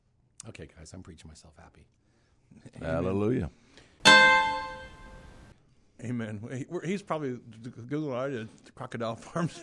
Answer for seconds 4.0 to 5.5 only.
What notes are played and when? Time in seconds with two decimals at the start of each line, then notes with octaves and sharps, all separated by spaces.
4.05 C5 A5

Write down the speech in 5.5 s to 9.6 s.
Amen. He's probably Google idea crocodile farms.